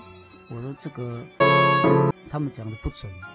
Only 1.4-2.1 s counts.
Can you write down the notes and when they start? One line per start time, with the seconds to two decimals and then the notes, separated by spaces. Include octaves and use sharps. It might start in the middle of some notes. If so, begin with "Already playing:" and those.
Already playing: C#3 F3 A3 E4 C#5
1.84 C#3 F3 A3 E4